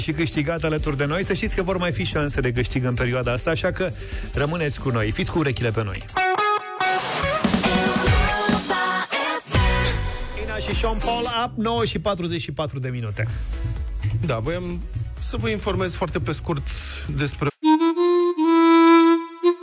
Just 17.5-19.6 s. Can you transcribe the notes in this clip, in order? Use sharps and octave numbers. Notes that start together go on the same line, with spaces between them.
D#4
E4
F4
D#4
E4
F4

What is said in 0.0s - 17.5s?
și câștigat alături de noi. Să știți că vor mai fi șanse de câștig în perioada asta, așa că rămâneți cu noi. Fiți cu urechile pe noi. Și Sean Paul up 9 și 44 de minute. Da, voiam să vă informez foarte pe scurt despre